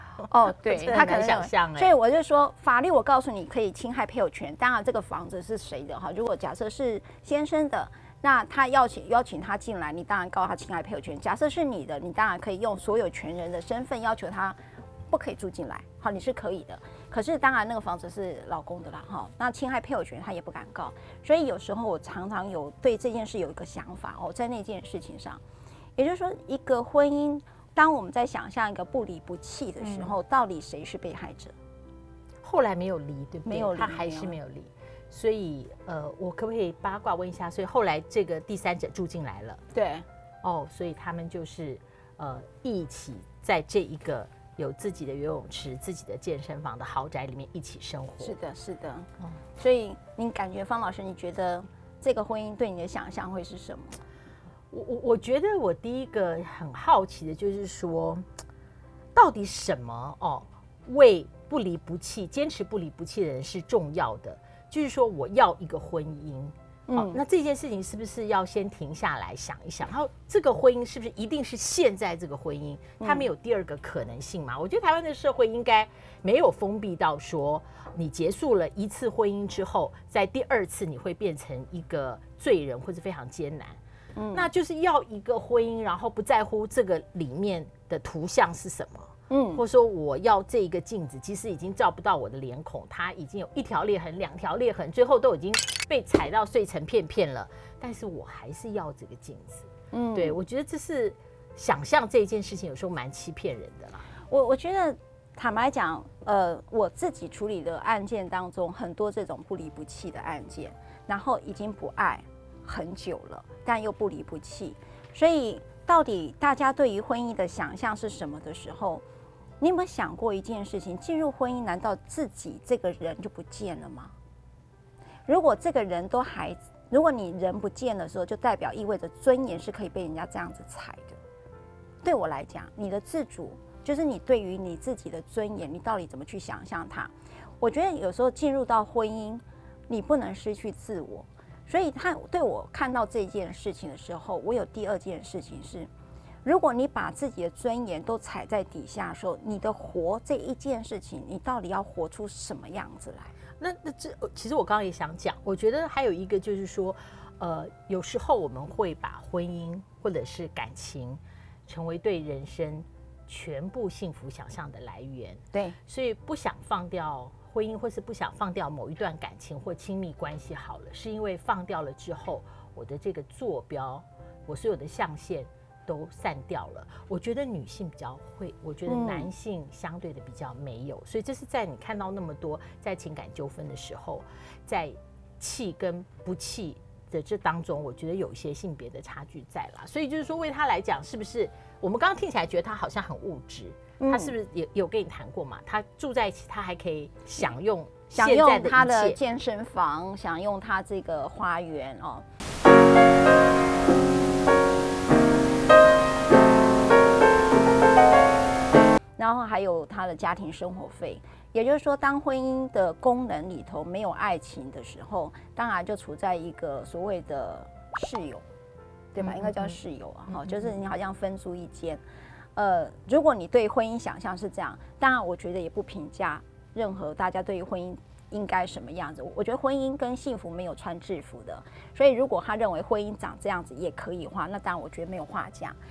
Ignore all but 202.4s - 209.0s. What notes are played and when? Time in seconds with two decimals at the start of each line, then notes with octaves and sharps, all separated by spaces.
202.65 C#3 F#3 A#3 A#4 C#5
202.95 C#5 F5
203.26 C5 D#5
203.87 C#3 F#3 C4
204.47 A#4 C#5
205.08 C3 D#3 A#3
205.69 C5 D#5
206.30 C3 F#3 A3 C4
206.90 A#4 C#5
207.21 A4 C5
207.51 C3 F3 A3 A#4
207.67 A#4
207.82 A4 C5
207.97 D#5 F#5
208.12 C#5 F5
208.73 D#3 A3 C4